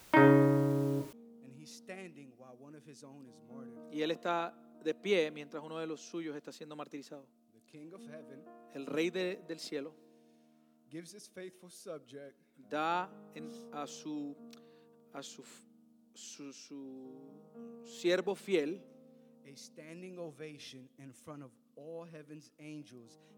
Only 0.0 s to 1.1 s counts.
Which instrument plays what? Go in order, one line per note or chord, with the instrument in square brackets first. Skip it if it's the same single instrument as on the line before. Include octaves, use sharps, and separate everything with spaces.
[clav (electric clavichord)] C#3 D#4